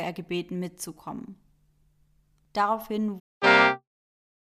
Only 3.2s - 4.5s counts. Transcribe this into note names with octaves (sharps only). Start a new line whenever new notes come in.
C3 G3 A#3 G4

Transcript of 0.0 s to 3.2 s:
er gebeten mitzukommen. Daraufhin